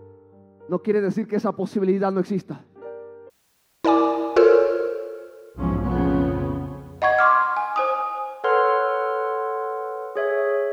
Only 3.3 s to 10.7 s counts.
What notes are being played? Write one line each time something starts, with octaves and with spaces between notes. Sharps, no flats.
E4 A#4 D5 G#5 D6
F4 A4 A#4 C5 C#5 F6
B1 E2 G#2 F3 C#4
A1 F2 C#3 F3 B3
D#5 F#5 C#6 G#6
C6 D6 F6
G#5
C5 G#5 D#6
A4 B4 C#5 F#5 C6 F6
G#4 C#5 E5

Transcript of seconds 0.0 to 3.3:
no quiere decir que esa posibilidad no exista.